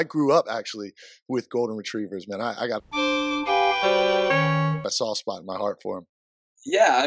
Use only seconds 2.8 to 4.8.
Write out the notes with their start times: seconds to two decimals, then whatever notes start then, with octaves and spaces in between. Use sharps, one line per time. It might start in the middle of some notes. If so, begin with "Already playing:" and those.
2.93 D4 C5 D6
3.47 G4 B4 F5 G5 G#5
3.83 G3 F#4 C5
4.30 D#3 C#4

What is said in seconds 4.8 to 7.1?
a soft spot in my heart for them. Yeah, I